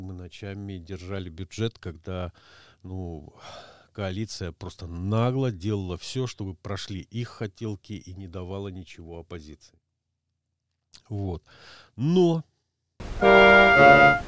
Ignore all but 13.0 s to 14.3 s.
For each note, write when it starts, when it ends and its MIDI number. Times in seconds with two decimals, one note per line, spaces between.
13.22 13.68 55
13.22 13.70 64
13.22 13.70 67
13.22 13.70 70
13.22 14.16 77
13.76 14.09 38
13.76 14.09 46
13.76 14.09 49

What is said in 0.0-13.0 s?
мы ночами держали бюджет, когда, ну, коалиция просто нагло делала все, чтобы прошли их хотелки и не давала ничего оппозиции. Вот. Но